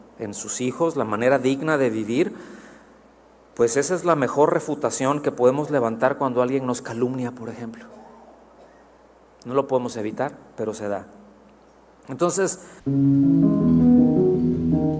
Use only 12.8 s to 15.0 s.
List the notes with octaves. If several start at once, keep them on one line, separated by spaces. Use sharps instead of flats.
C#3
C#4
E3
G#3
E2
B3
D#3
F#3
E2
E2
D#3